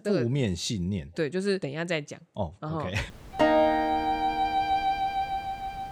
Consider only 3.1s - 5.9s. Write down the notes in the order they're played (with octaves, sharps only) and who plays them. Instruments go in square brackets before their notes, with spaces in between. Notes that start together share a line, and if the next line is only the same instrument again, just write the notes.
[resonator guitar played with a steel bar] A#3 D#4 [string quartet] G5